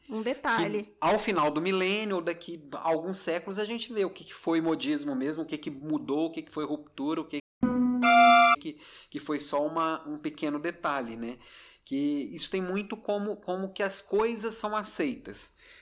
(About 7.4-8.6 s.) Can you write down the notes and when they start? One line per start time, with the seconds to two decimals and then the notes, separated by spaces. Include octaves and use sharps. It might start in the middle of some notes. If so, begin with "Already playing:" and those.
7.63 B3
8.04 F5 D6 E6